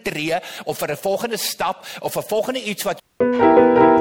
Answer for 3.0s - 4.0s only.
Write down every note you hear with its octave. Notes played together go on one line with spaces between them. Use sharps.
B3
E4 G4 A#4
B3
E4 G4 A#4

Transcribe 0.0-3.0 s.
tree of vir 'n volgende stap of 'n volgende iets wat